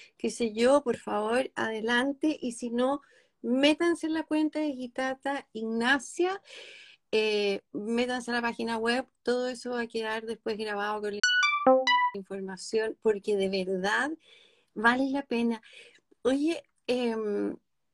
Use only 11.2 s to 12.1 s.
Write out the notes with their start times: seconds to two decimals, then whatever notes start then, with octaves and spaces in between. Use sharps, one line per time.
11.23 F#6
11.43 D6
11.67 C4
11.87 B5